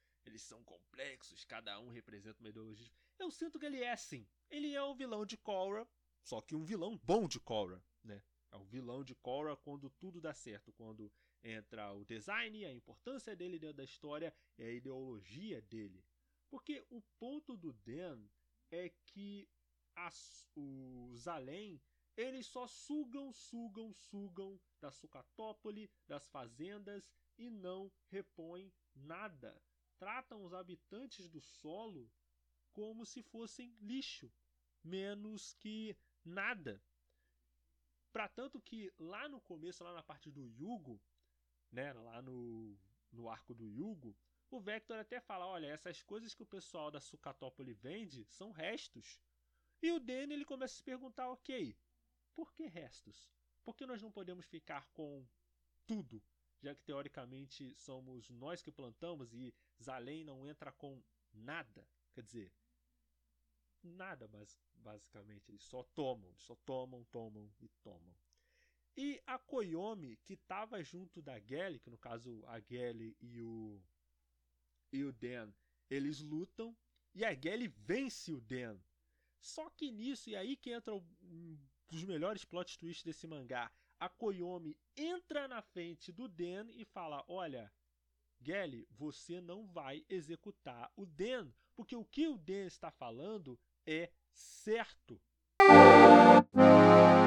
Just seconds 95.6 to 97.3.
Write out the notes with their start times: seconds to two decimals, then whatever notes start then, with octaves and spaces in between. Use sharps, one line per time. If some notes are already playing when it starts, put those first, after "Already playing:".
Already playing: G4
95.68 G2 F3 A#3 D4
96.55 G#2 F3 G#3 C4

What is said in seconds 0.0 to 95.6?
Eles são complexos, cada um representa uma ideologia. Eu sinto que ele é assim. Ele é um vilão de Korra, só que um vilão bom de Korra, né? É o vilão de Korra quando tudo dá certo, quando entra o design, a importância dele dentro da história e a ideologia dele. Porque o ponto do Den é que as, os além eles só sugam, sugam, sugam da sucatópole, das fazendas e não repõem nada. Tratam os habitantes do solo como se fossem lixo, menos que nada. Para tanto que lá no começo, lá na parte do Yugo, né, lá no, no arco do Yugo, o Vector até fala: olha, essas coisas que o pessoal da Sucatópole vende são restos. E o Danny ele começa a se perguntar: ok, por que restos? Por que nós não podemos ficar com tudo? Já que teoricamente somos nós que plantamos e Zalem não entra com nada. Quer dizer, nada basicamente. Eles só tomam, só tomam, tomam e tomam. E a Koyomi, que estava junto da Gelly, que no caso a Gelly e o, e o Dan, eles lutam e a Gelly vence o Dan. Só que nisso, e aí que entra um dos melhores plot twists desse mangá, a Koyomi entra na frente do Dan e fala: Olha, Gelly, você não vai executar o Dan, porque o que o Dan está falando é certo.